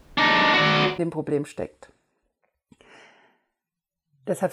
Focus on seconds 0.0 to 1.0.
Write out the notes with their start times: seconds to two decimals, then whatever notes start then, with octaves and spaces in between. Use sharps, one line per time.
0.18 D4 D#4
0.54 F#4 D5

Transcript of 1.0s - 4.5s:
dem Problem steckt. Deshalb